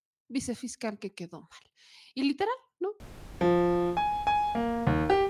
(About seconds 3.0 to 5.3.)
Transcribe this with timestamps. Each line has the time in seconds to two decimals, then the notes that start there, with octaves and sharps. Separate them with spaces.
3.41 F3
3.97 G#5
4.27 G#5
4.55 A#3
4.87 D#2
5.10 G4